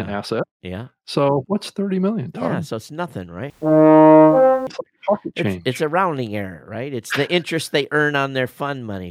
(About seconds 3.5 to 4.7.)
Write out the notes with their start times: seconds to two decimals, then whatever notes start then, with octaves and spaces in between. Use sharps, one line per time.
3.64 D#3
4.33 C4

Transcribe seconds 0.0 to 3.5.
in asset. yeah, So what's 30 million, Todd? yeah. So it's nothing, right?